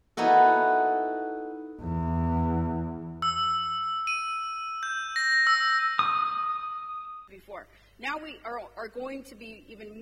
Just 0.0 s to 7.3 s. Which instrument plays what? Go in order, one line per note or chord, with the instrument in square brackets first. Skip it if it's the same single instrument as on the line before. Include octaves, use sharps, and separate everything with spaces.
[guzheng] B3 D#4 E4 F#4 A4
[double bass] E2
[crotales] E6
D#7
G6
A#6
E6
[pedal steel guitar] D#6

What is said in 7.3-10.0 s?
before. Now we are, are going to be even